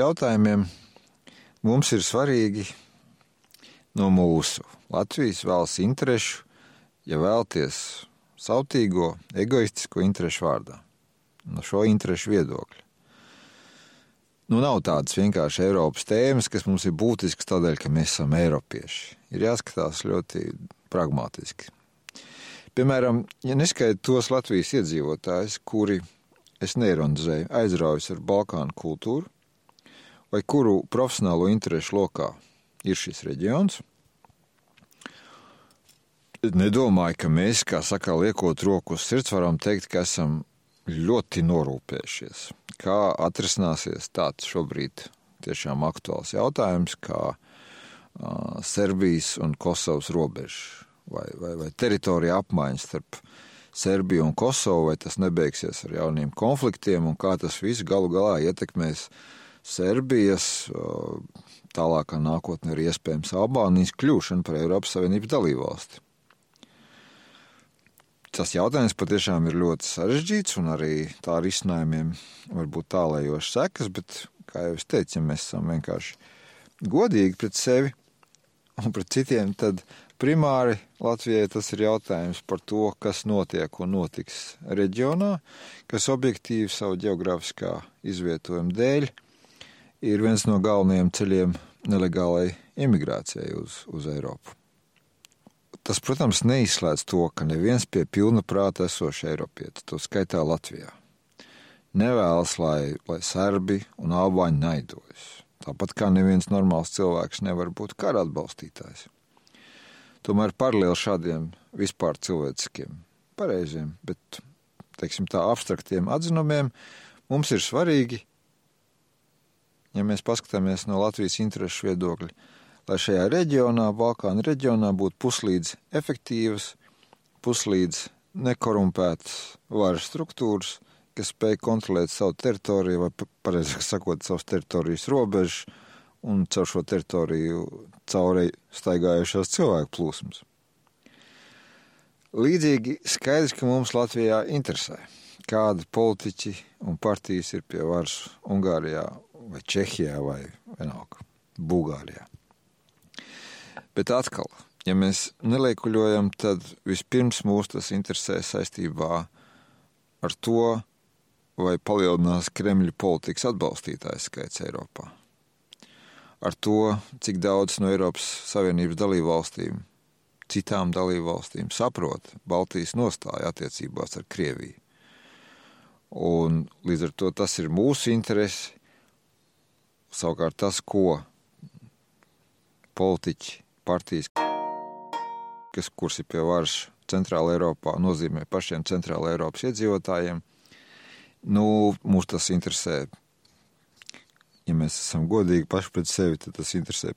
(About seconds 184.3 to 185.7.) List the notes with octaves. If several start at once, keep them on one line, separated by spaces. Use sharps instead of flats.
D#3 F#3 A#3 A#4
A#4